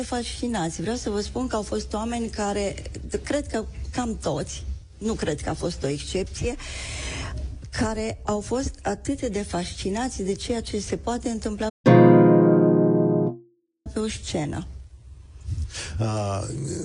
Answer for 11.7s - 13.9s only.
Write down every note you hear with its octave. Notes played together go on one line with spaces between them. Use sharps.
B2 D#3 F3 G#3